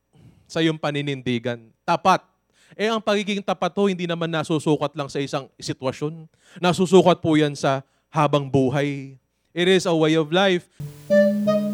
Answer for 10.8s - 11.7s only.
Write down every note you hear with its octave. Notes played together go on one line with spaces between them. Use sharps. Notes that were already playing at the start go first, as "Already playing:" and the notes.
Already playing: D3
G#3 D5
D3 D#5